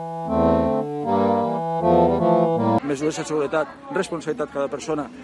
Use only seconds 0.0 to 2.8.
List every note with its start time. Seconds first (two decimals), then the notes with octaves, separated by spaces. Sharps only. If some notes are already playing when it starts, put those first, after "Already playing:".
Already playing: E3
0.27 E2 A3 C4
0.65 D3
1.03 G2 G3 A#3
1.41 E3
1.79 E2 F3 A3
2.06 G3
2.17 E3 F3 A3
2.55 A2 G3 A#3